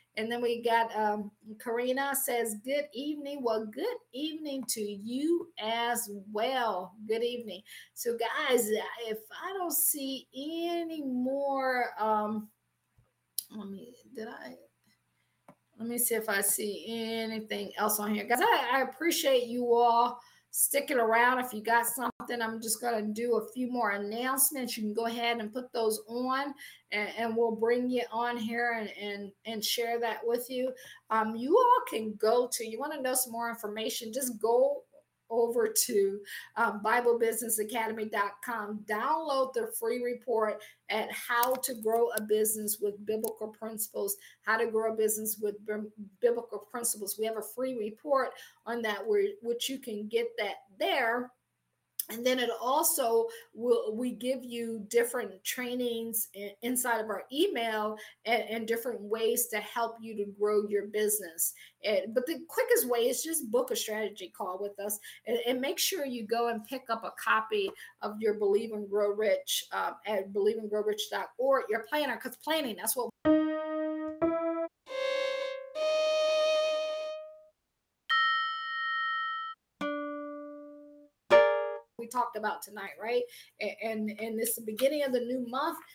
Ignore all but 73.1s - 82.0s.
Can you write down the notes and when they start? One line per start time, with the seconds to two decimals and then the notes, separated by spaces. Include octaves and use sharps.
73.25 D#4
74.22 E4
74.91 C5 C#5
75.78 D#5
78.10 E6 A#6 G7
79.81 D4
81.30 G#4 A#4 D5